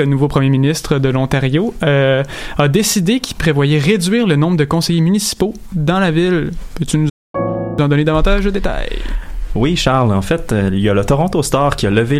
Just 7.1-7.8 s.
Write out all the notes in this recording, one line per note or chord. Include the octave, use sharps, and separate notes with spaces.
A1 A2 F3 B3 C#5 C#6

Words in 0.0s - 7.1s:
nouveau premier ministre de l'Ontario, euh, a décidé qu'il prévoyait réduire le nombre de conseillers municipaux dans la ville. Peux-tu nous